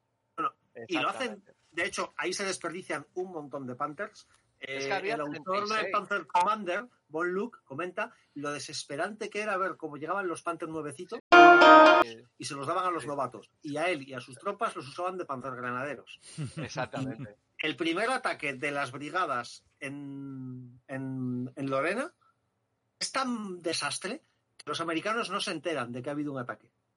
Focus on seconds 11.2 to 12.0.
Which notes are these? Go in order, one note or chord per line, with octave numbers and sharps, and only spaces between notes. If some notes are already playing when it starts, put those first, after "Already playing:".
D#3 F4
A#3 D4 D#4
F4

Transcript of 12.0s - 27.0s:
Sí. y se los daban a los Sí. novatos. Y a él y a sus tropas los usaban de Panzer granaderos. Exactamente. el primer ataque de las brigadas en, en, en Lorena es tan desastre que los americanos no se enteran de que ha habido un ataque.